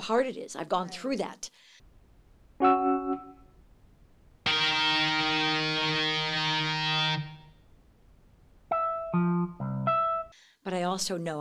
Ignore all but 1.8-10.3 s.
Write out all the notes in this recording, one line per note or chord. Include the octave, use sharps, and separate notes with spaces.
C#4 F#4 F#5 E6
D#3 A#4
E5
F3
C2
E5